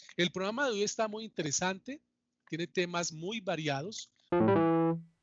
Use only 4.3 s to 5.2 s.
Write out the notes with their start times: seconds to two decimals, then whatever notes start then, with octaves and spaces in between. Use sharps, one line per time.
4.32 F3
4.40 A2
4.48 G3
4.55 E3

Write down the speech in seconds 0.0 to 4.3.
El programa de hoy está muy interesante, tiene temas muy variados,